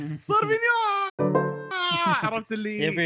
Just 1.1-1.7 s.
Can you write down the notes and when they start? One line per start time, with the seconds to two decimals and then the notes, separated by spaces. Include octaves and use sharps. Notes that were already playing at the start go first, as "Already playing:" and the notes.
1.19 D3 F#3 B4 D5
1.35 A4 C5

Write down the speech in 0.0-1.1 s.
صار فيني